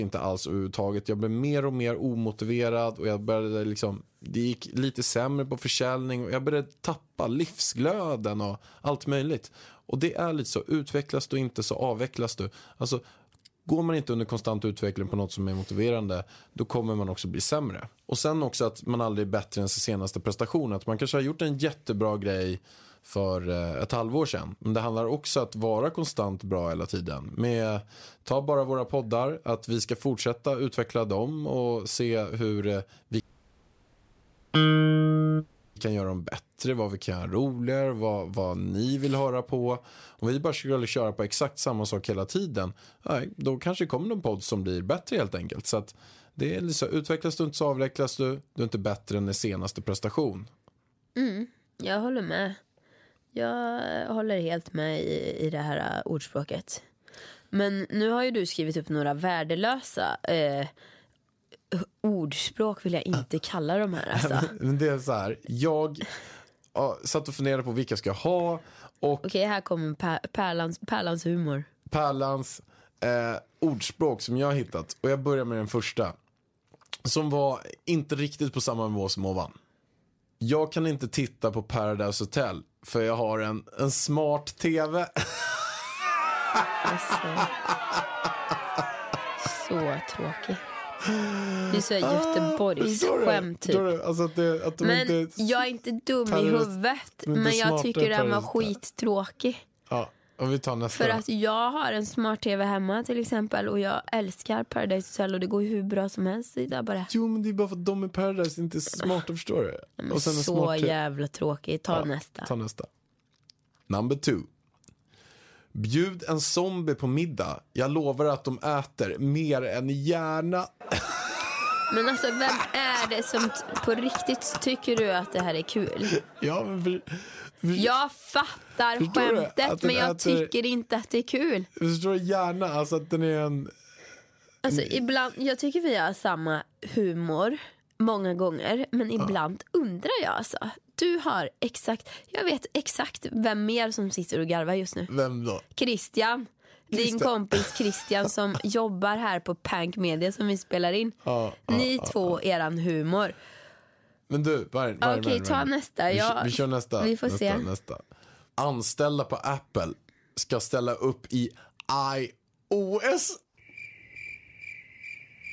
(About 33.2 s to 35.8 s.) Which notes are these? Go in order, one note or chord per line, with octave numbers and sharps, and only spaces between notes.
D#3